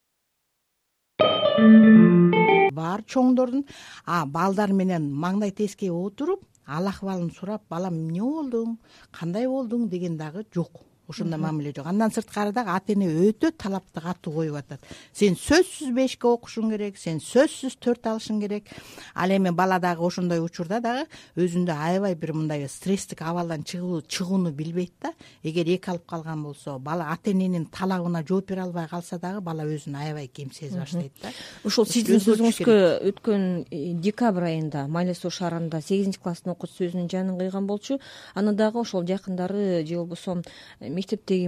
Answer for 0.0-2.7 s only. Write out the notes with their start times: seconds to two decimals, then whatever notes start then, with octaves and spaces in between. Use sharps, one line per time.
1.21 D#5
1.45 D5
1.58 A3
1.83 A3
1.96 F3
2.33 A4
2.48 G4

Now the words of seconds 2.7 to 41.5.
бар чоңдордун. А балдар менен маңдай тескей отуруп ал акыбалын сурап балам эмне болдуң? Кандай болдуң? деген дагы жок ошондой мамиле жок. Андан сырткары дагы ата эне өтө талапты катуу коюп атат. Сен сөзсүз бешке окушуң керек сен сөзсүз төрт алышың керек. Ал эми бала дагы ошондой учурда дагы өзүндө аябай бир мындай стресстик абалдан чыгууну билбейт да. Эгер эки алып калган болсо бала ата эненин талабына жооп бере албай калса дагы бала өзүн аябай кем сезе баштайт да. Ушул сиздин сөзүңүзгө өткөн э, декабрь айында майла суу шаарында сегизинчи класстын окуучусу өзүнүн жанын кыйган болчу. Аны дагы ошол жакындары же болбосо мектептеги